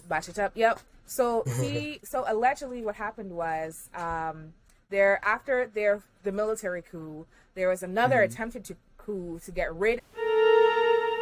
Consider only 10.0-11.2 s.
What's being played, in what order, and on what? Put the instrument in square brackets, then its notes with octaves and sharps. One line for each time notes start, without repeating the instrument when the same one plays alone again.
[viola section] A4 A#4 A#5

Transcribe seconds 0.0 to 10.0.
Batch it up. Yep. So he, so allegedly, what happened was, um, there after their the military coup, there was another attempted to coup to get rid